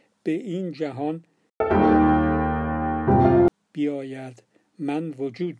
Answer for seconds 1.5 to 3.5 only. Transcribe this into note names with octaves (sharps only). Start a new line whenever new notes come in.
A4
D#2 D#3 G3 G4
F2 C3 G3 G4
F4